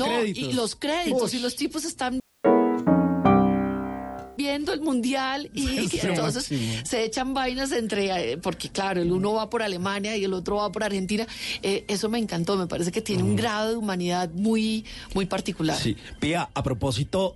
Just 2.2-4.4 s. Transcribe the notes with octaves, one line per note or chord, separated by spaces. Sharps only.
G#3 B3 E4 A4 A#4 C#5
F2 C#4 D#4
C2 G2 G3 G5 D6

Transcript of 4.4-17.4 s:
viendo el mundial y, entonces máximo. se echan vainas entre, eh, porque claro, el uno va por Alemania y el otro va por Argentina. Eh, eso me encantó, me parece que tiene un grado de humanidad muy, muy particular. Sí, Pía, a propósito